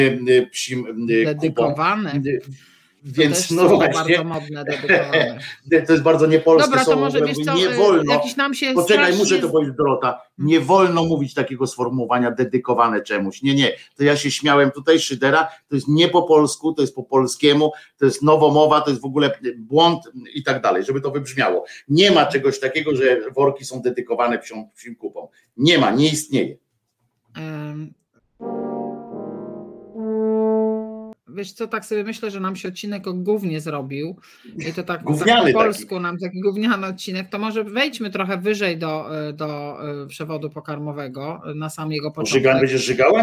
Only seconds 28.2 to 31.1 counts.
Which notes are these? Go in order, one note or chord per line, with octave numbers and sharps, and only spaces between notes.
D2 G3 A#3
A#2 D#3 E3 G3 G#3
A3